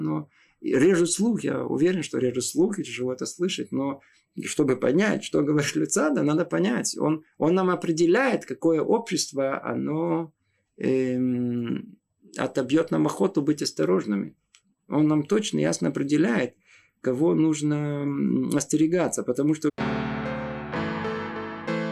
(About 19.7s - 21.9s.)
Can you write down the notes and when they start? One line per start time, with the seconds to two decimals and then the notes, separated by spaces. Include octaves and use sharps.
19.78 D2 C3 F#3 A3
20.26 C5
20.72 G1 F#2 E3 A3 B4
21.04 A4
21.36 A4
21.67 E3 A3 C5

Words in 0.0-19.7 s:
но режут слух, я уверен, что режут слух, и тяжело это слышать, но чтобы понять, что говорит Люцада, надо понять. Он, он нам определяет, какое общество, оно эм, отобьет нам охоту быть осторожными. Он нам точно ясно определяет, кого нужно остерегаться, потому что